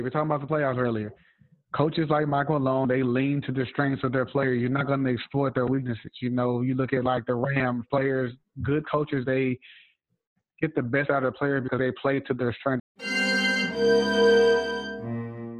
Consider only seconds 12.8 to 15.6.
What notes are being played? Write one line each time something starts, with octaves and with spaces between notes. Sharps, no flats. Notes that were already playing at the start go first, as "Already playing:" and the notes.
G3 B3 C4 F6 G6 C7
C#2 C#3 B3 E4 A#4 G6
A#2